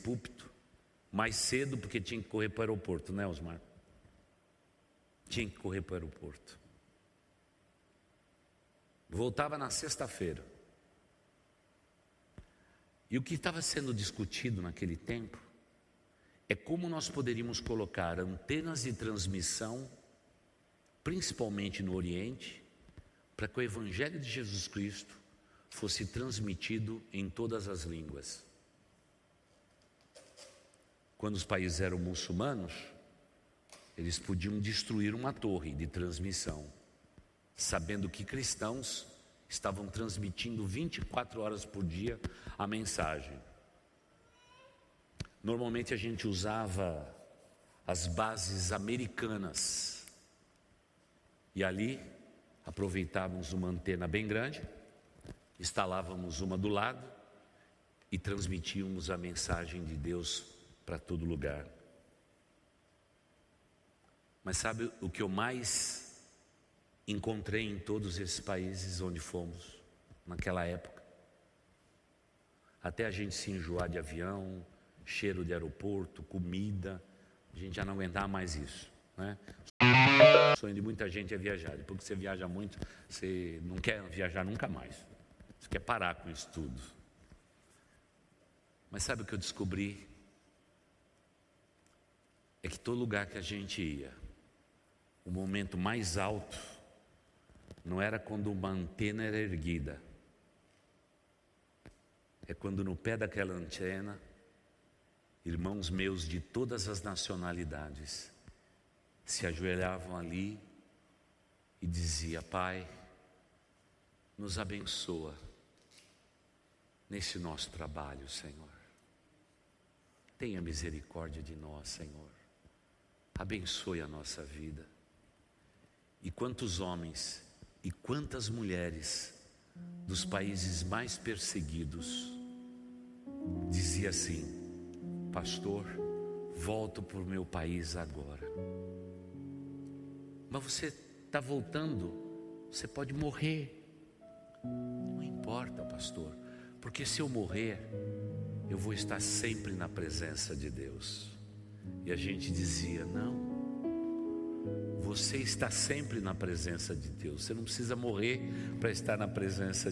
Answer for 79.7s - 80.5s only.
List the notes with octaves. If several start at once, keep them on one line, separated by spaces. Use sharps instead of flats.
B2
C3
C#3
D3 D#5
B4